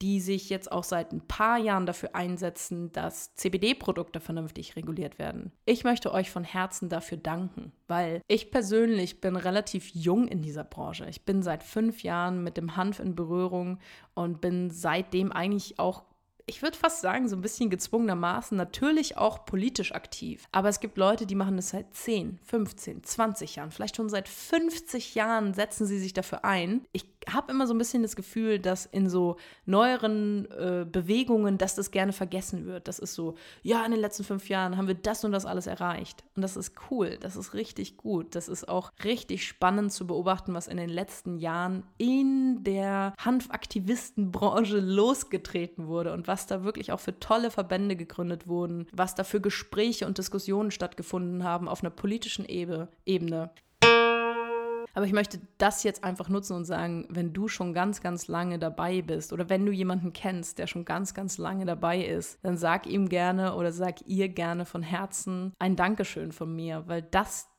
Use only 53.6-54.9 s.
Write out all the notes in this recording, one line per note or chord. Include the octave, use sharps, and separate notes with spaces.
A#3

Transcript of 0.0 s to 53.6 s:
die sich jetzt auch seit ein paar Jahren dafür einsetzen, dass CBD-Produkte vernünftig reguliert werden. Ich möchte euch von Herzen dafür danken, weil ich persönlich bin relativ jung in dieser Branche. Ich bin seit fünf Jahren mit dem Hanf in Berührung und bin seitdem eigentlich auch ich würde fast sagen, so ein bisschen gezwungenermaßen natürlich auch politisch aktiv. Aber es gibt Leute, die machen das seit 10, 15, 20 Jahren, vielleicht schon seit 50 Jahren setzen sie sich dafür ein. Ich habe immer so ein bisschen das Gefühl, dass in so neueren äh, Bewegungen, dass das gerne vergessen wird. Das ist so, ja, in den letzten fünf Jahren haben wir das und das alles erreicht. Und das ist cool, das ist richtig gut. Das ist auch richtig spannend zu beobachten, was in den letzten Jahren in der Hanfaktivistenbranche losgetreten wurde und was da wirklich auch für tolle Verbände gegründet wurden, was da für Gespräche und Diskussionen stattgefunden haben auf einer politischen Ebene.